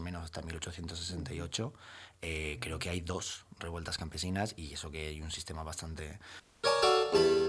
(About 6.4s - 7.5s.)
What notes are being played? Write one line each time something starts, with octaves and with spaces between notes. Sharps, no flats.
A#4 C#5 D5 G#5 A5
F#4 A4 D5 F5 A5
E2 G2 A5 B5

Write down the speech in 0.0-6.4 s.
o menos hasta 1868, eh, creo que hay dos revueltas campesinas y eso que hay un sistema bastante,